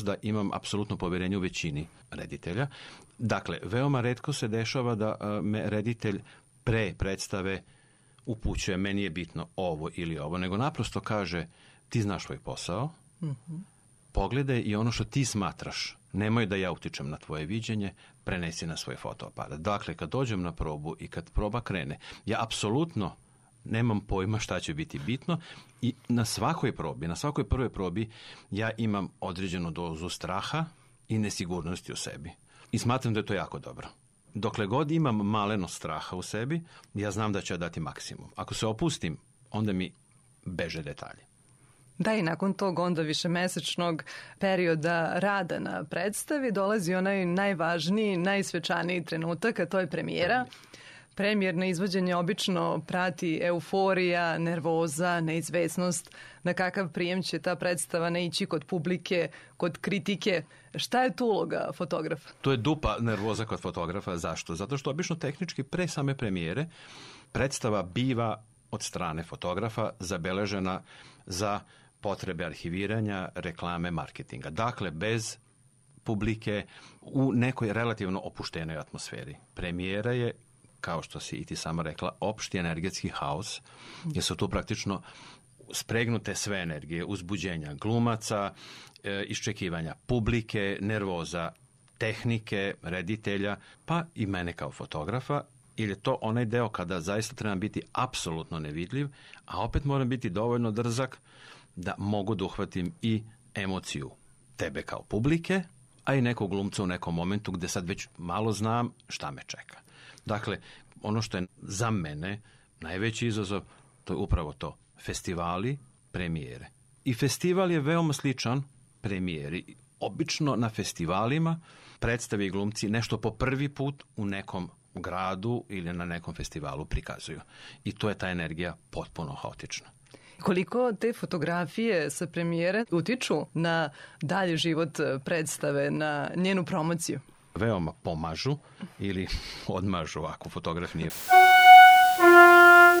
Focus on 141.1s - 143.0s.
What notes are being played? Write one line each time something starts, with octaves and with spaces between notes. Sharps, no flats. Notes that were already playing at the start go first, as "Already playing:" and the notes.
F#5
F4